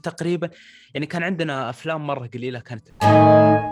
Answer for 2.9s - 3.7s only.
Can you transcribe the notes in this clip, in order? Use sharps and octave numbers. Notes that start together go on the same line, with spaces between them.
A2 D#3 D#4 G#5